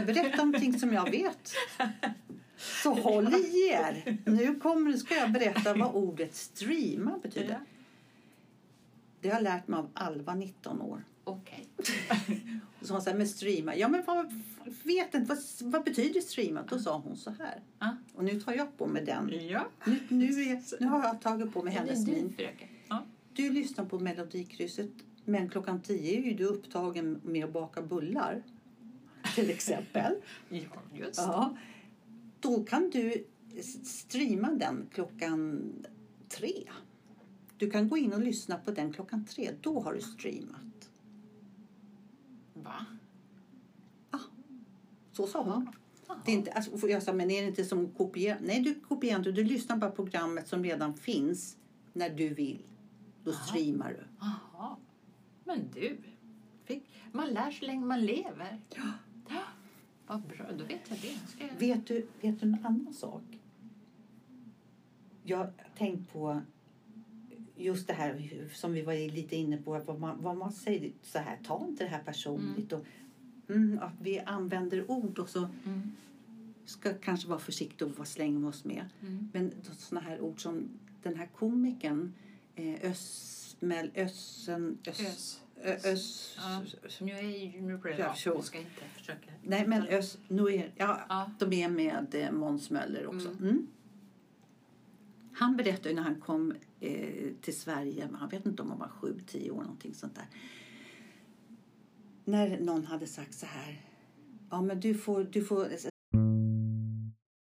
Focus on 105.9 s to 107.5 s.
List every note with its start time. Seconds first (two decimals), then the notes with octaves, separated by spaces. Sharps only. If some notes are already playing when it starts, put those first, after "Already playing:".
106.14 A2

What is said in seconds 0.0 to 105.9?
berätta någonting som jag vet. Så håll i er! Nu kommer, ska jag berätta vad ordet streama betyder. Ja. Det har jag lärt mig av Alva, 19 år. Okej. Så hon sa, men streama, ja men vad, vet inte, vad, vad betyder streama? Då sa hon så här. Ja. Och nu tar jag på mig den. Ja. Nu, nu, är, nu har jag tagit på mig hennes min. Ja. Du lyssnar på Melodikrysset men klockan 10 är ju du upptagen med att baka bullar. Till exempel. ja, just Ja. Då kan du streama den klockan tre. Du kan gå in och lyssna på den klockan tre. Då har du streamat. Va? Så sa hon. Det är inte, alltså, jag sa, men är det inte som att kopiera? Nej, du kopierar inte. Du lyssnar på programmet som redan finns när du vill. Då Jaha. streamar du. Jaha. Men du, fick, man lär så länge man lever. Ja. Vad bra, då vet jag det. Jag... Vet du, vet du en annan sak? Jag har tänkt på just det här som vi var lite inne på. Vad man, vad man säger så här, ta inte det här personligt. Och, mm, att vi använder ord och så Mm. ska kanske vara försiktiga och vad slänger vi oss med. Mm. Men sådana här ord som den här komikern eh, Ösmel, Össen, Ös, Ös. Ös, Ja. Nu är ju nu blir det Ja. Vi ska inte försöka. Nej men Ös, Noer, ja, Ja. de är med eh, Måns Möller också. Mm. Mm. Han berättade när han kom eh, till Sverige, han vet inte om han var sju, tio år någonting sånt där. När någon hade sagt så här. Ja men du får, du får